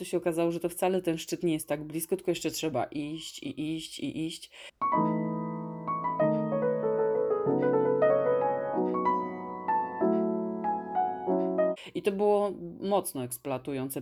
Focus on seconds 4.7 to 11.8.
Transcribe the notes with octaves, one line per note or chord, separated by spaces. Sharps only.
C#6
E3 A3 D#4 B5
C#6
B5
D#3 A3 D#4 D#5
C#5
B4
A4
A4
B4
G#4
C#3 F#3 B3 D#4 A4
B4
A4
B4
D#5
C#5
B4
G#5
F#3 B3 D#4
C#6
B5
A5
F#3 A3 E4
G#5
F#5
F#3 C#4 E4
D#5